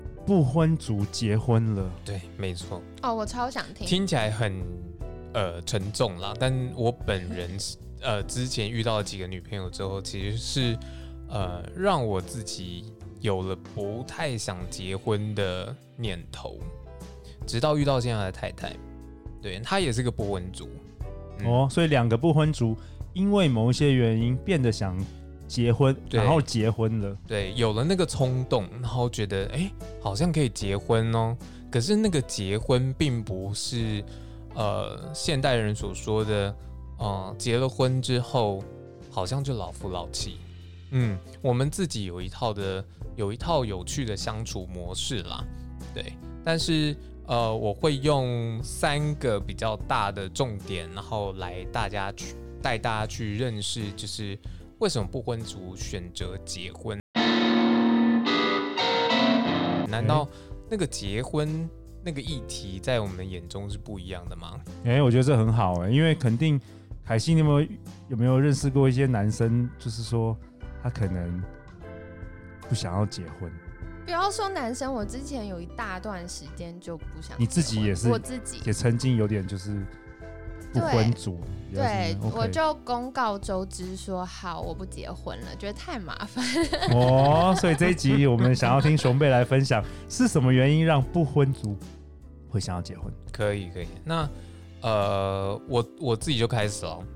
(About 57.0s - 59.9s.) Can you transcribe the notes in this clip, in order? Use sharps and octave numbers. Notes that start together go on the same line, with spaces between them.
A#3 B3 C#4 D#4 F4 A4
D4 G4 G#4 B4
A#4 C5 F#5 A#5
C3 A#3 C4 C#4 E5 B5
F2 G#2 D3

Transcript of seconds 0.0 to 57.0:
不婚族结婚了。对，没错。哦，我超想听。听起来很呃沉重啦，但我本人呃之前遇到了几个女朋友之后，其实是呃让我自己有了不太想结婚的念头。直到遇到现在的太太，对，她也是个不婚族，嗯、哦，所以两个不婚族因为某一些原因变得想结婚，然后结婚了，对，有了那个冲动，然后觉得哎，好像可以结婚哦。可是那个结婚并不是呃现代人所说的，呃，结了婚之后好像就老夫老妻。嗯，我们自己有一套的，有一套有趣的相处模式啦，对，但是。呃，我会用三个比较大的重点，然后来大家去带大家去认识，就是为什么不婚族选择结婚？